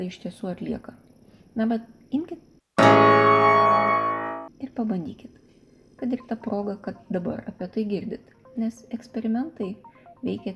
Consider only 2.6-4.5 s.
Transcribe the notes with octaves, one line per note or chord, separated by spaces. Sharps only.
A1 G#3 C#4 C#6